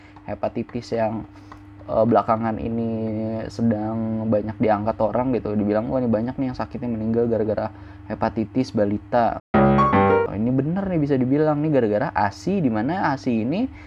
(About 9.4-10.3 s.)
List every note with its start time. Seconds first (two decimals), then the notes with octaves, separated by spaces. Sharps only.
9.54 C#2
9.78 C#6
9.93 G2
10.10 A#4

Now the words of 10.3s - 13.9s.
Oh, ini bener nih bisa dibilang nih gara-gara ASI di mana ASI ini